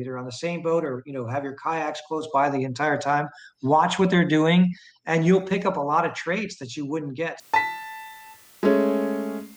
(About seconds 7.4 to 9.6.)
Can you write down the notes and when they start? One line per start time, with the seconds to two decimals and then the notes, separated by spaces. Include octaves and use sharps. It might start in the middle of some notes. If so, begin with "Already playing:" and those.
7.54 A5 B6
8.63 G#3 A3 C#4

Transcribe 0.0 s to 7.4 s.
either on the same boat or you know have your kayaks close by the entire time. Watch what they're doing, and you'll pick up a lot of traits that you wouldn't get.